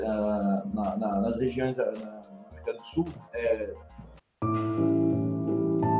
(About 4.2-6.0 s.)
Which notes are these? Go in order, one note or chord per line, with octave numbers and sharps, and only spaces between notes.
A2 D6
E3 G3 C#4
A2
E3 G3 C#4
A2 A5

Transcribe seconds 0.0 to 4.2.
uh, na, na, nas regiões, na, América do Sul, é,